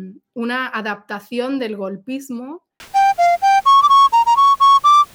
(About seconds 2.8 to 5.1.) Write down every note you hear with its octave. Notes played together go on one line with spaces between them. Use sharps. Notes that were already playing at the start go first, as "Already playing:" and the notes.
G5
F5
G5
C#6
D6
C#6
A#5
A#5
C#6
C#6
D6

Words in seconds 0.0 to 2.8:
una adaptación del golpismo